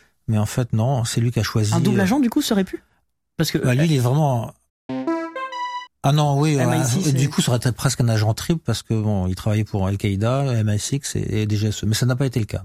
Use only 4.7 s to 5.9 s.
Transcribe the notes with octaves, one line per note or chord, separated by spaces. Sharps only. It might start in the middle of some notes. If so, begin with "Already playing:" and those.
C3
E4
C5
B5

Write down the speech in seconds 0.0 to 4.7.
mais en fait non c'est lui qui a choisi un double agent du coup serait pu parce que bah, lui il est vraiment